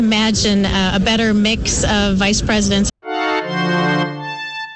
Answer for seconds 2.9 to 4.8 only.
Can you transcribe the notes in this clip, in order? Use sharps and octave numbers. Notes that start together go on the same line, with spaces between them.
D#4 F#4 A4 F5 F#5
D3 F3 F#4 C5 C6
A5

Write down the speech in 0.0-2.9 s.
imagine uh, a better mix of vice presidents.